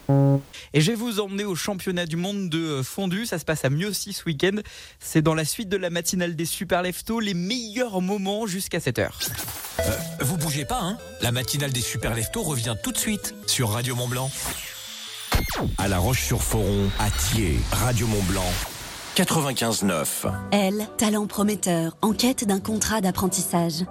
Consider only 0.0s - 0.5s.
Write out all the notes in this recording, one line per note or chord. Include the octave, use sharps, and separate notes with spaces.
C#3